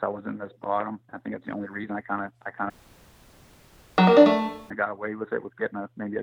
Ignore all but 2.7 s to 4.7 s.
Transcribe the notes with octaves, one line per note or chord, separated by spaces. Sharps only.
F#3
A#3
D4
A3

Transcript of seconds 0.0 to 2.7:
I was in this bottom. I think that's the only reason I kind of, I kind